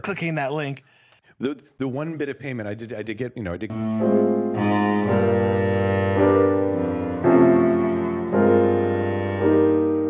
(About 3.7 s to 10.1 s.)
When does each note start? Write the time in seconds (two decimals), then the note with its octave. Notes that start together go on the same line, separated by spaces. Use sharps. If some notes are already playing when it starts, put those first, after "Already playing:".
Already playing: A2
3.99 G#3 C4 F4 G#4 C5
4.54 G#2
5.07 G2 A#2 G3 A#3
6.15 B3 D4 G4 A#4 D5
6.70 F2
7.24 F#2 C3 F3 A3 C#4
8.31 G2 G#3 C4 F4 A#4
9.39 A#3 D#4 G4 A#4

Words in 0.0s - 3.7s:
clicking that link. the the one bit of payment I did I did get you know I did